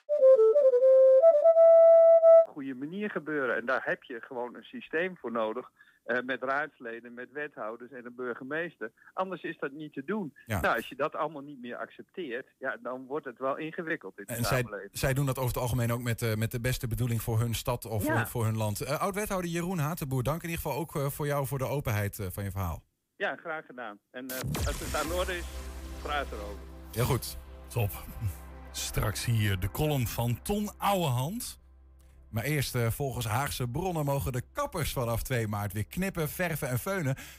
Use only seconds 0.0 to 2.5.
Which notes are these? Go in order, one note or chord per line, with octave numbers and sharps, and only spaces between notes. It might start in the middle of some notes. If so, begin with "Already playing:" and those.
D5
C5
A4
D5
C5
B4
C5
E5
D5
E5
E5
E5